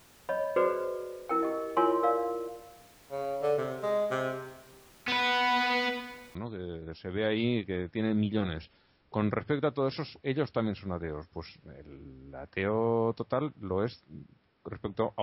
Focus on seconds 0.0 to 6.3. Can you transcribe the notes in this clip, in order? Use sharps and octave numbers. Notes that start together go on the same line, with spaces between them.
C#5 D#5 B5
F#4 G#4 B4 C5 D5
E4 A#4 G5
G4 D#5
E4 F4 A#4 C#5 G#5 C6
A#4 D5 F5
C#3
D3
C3
G#3
C3
B3 B4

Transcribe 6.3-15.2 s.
¿no? que se ve ahí que tiene millones. Con respecto a todos esos, ellos también son ateos. Pues el ateo total lo es respecto a